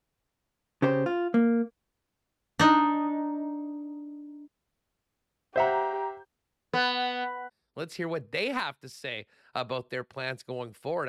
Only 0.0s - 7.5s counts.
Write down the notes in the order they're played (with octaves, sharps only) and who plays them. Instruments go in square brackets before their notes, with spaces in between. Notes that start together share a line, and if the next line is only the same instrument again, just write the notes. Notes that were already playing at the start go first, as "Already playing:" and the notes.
[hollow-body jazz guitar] C#3 G4 C5
F4
A#3
[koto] D4 D#4
[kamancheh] G4 [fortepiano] C5 E5 F#5 [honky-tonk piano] A#5 G6
[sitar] B3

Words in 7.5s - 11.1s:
let's hear what they have to say about their plans going forward.